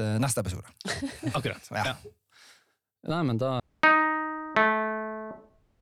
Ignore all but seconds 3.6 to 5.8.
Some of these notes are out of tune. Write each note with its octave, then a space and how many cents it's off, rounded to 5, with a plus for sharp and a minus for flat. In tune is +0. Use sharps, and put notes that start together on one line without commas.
D#4 +0
A3 -20